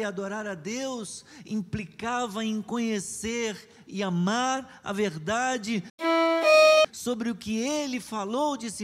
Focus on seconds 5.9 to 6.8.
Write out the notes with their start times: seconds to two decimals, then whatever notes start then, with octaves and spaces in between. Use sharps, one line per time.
6.01 E4
6.44 D#5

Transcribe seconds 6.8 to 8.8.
sobre o que ele falou de si